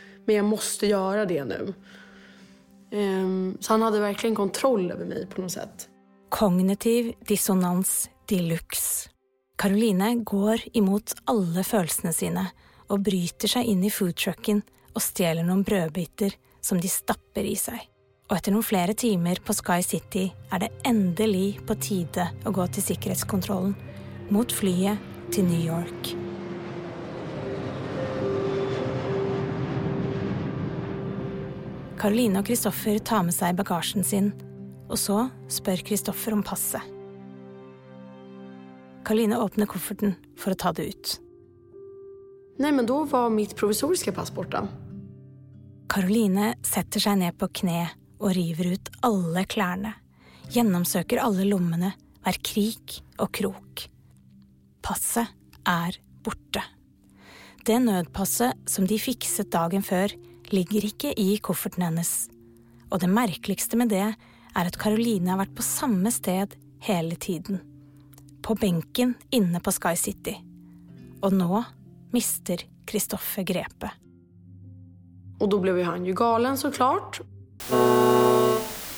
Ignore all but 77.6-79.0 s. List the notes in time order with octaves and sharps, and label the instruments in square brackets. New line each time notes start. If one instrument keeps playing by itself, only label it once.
[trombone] B2 [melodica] A3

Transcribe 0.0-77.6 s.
Men jag måste göra det nu. Ehm, så han hade verkligen kontroll över mig på något sätt. Kognitiv dissonans deluxe. Caroline går emot alla känslorna sina och bryter sig in i foodtrucken och stjäler några brödbitar som de stappar i sig. Och efter några flera timmar på Sky City är det äntligen på tide att gå till säkerhetskontrollen mot flyget till New York. Caroline och Kristoffer tar med sig bagagen sin, och så spør Kristoffer om passet. Caroline öppnar kofferten för att ta det ut. Nej, men då var mitt provisoriska pass borta. Caroline sätter sig ner på knä och river ut alla kläderna, genomsöker alla lommene, hver krik och krok. Passet är borta. Det nödpasset som de fixet dagen før, ligger ikke i kofferten hennes. Og det merkeligste med det er at Caroline har vært på samme sted hele tiden. På benken inne på Sky City. Och nu mister Kristoffer grepet. Och då blev ju han ju galen såklart.